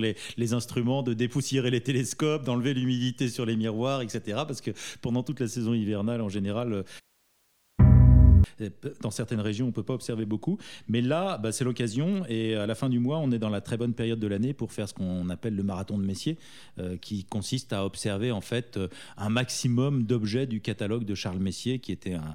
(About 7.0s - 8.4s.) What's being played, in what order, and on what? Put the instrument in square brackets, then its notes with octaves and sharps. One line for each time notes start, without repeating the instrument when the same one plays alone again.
[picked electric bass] B1 F2 B2 G3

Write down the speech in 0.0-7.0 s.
les, les, instruments, de dépoussiérer les télescopes, d'enlever l'humidité sur les miroirs, etc. Parce que pendant toute la saison hivernale, en général,